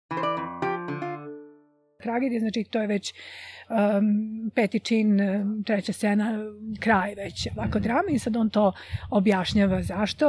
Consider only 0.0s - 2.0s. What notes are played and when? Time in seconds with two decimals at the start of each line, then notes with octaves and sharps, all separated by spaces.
0.11 E3
0.17 C5
0.23 D5
0.37 F2
0.62 F3 G4
0.88 D3
1.02 F4